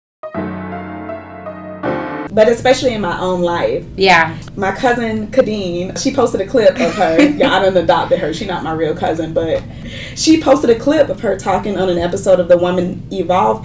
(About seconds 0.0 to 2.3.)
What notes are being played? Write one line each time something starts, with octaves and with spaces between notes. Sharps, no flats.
D#5
F#1 F#2 D#3 F#3 A3 E5
F5
E5
D#5
D#2 D3 F3 A3 C4 D5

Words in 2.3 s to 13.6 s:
but especially in my own life. Yeah. My cousin Kadeen, she posted a clip of her. yeah, I done adopted her. She's not my real cousin, but she posted a clip of her talking on an episode of the Woman Evolve